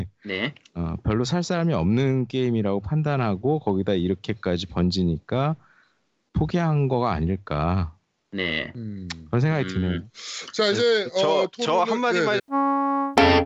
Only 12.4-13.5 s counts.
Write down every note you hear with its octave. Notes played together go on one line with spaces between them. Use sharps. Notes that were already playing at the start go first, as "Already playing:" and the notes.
C#4
F2 C#3 A4 G5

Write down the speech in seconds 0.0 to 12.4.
네. 어, 별로 살 사람이 없는 게임이라고 판단하고 거기다 이렇게까지 번지니까 포기한 거가 아닐까 네. 음. 그런 생각이 음. 드네요. 자 이제 저, 어, 저 토론을- 한마디만 네네네.